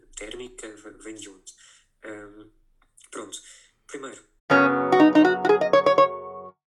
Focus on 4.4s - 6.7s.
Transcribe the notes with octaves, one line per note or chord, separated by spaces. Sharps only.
F#2 C#3 F#3 B3 C#4
F#4
D#4
D#4
F#4
F#4
G#4
D#5
C#5
C#5
C#5